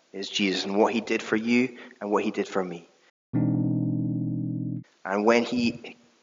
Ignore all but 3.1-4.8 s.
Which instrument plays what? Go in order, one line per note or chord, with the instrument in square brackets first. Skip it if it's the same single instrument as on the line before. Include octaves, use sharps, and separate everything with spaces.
[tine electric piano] B2 E3 G#3 C4 D4 D#4